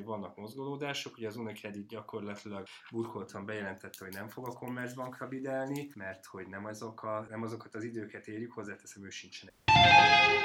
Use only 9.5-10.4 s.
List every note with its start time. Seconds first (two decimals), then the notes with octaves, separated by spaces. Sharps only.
9.69 A5
9.76 F5
9.84 C5
9.91 G#5
9.98 G#4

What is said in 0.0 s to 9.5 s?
vannak mozgolódások. Ugye az Unicredit gyakorlatilag burkoltan bejelentette, hogy nem fog a Commerzbankra bidelni, mert hogy nem, azok a, nem azokat az időket érjük, hozzáteszem, ő sincsen